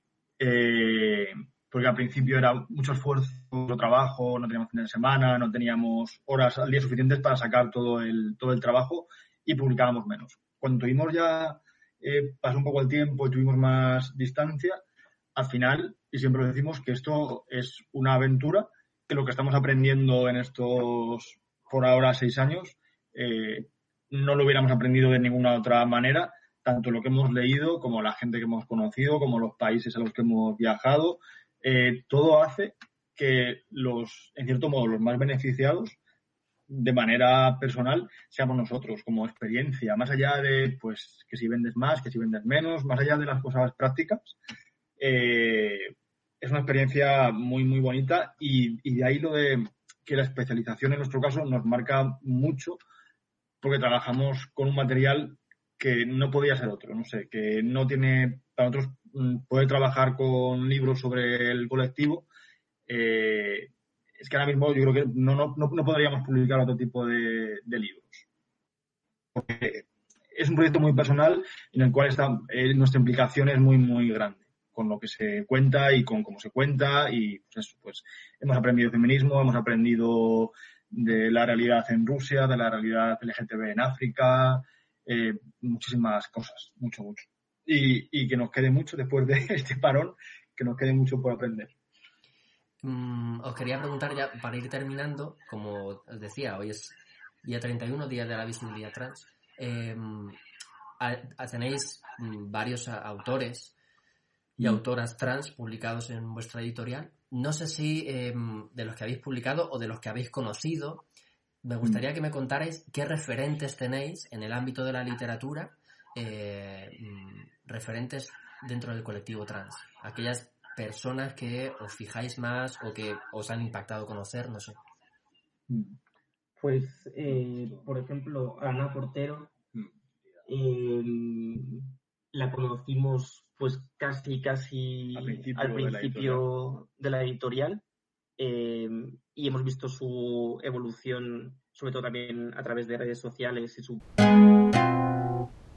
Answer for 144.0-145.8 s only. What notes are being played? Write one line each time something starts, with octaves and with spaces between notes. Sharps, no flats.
G#3 B3 G#4
B2 C4 F4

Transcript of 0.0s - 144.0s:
Eh, porque al principio era mucho esfuerzo, mucho trabajo, no teníamos fines de semana, no teníamos horas al día suficientes para sacar todo el, todo el trabajo y publicábamos menos. Cuando tuvimos ya, eh, pasó un poco el tiempo y tuvimos más distancia, al final, y siempre decimos, que esto es una aventura, que lo que estamos aprendiendo en estos, por ahora, seis años, eh, no lo hubiéramos aprendido de ninguna otra manera, tanto lo que hemos leído como la gente que hemos conocido, como los países a los que hemos viajado, eh, todo hace que los, en cierto modo, los más beneficiados de manera personal seamos nosotros como experiencia, más allá de pues que si vendes más, que si vendes menos, más allá de las cosas prácticas, eh, es una experiencia muy, muy bonita y, de ahí lo de que la especialización en nuestro caso nos marca mucho porque trabajamos con un material que no podía ser otro, no sé, que no tiene, para nosotros mm, poder trabajar con libros sobre el colectivo, eh, es que ahora mismo yo creo que no, no, no podríamos publicar otro tipo de, libros. Porque es un proyecto muy personal en el cual está, eh, nuestra implicación es muy, muy grande con lo que se cuenta y con cómo se cuenta y pues eso, pues hemos aprendido feminismo, hemos aprendido de la realidad en Rusia, de la realidad LGTB en África, eh, muchísimas cosas, mucho, mucho. Y, y, que nos quede mucho después de este parón, que nos quede mucho por aprender. Mm, os quería preguntar ya, para ir terminando, como os decía, hoy es día 31, día de la visibilidad trans. Eh, tenéis mm, varios autores y mm. autoras trans publicados en vuestra editorial. No sé si em, de los que habéis publicado o de los que habéis conocido, me gustaría mm. que me contarais qué referentes tenéis en el ámbito de la literatura, eh, mm, referentes dentro del colectivo trans. Aquellas personas que os fijáis más o que os han impactado conocer, no sé. Pues, eh, por ejemplo, Ana Portero, em, la conocimos pues casi, casi al principio, de, la editorial. Eh, y hemos visto su evolución, sobre todo también a través de redes sociales y su